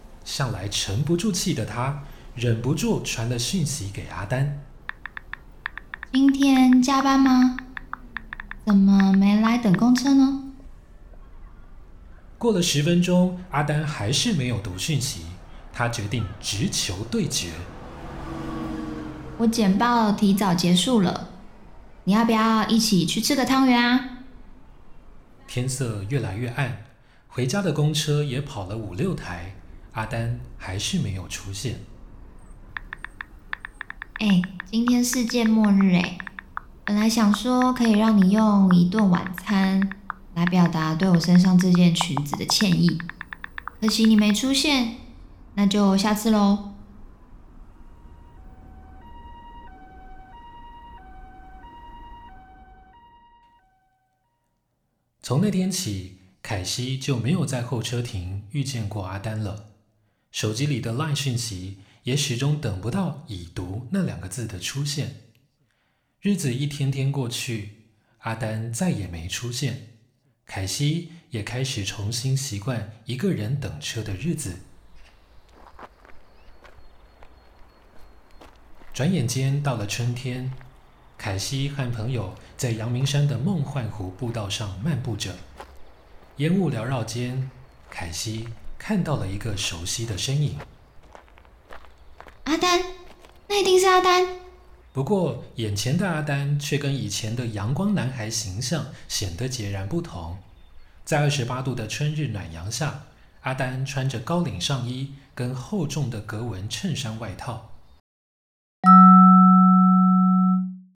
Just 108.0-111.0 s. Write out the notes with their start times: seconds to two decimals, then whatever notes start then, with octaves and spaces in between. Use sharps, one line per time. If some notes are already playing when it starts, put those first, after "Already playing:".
108.84 F#3 E6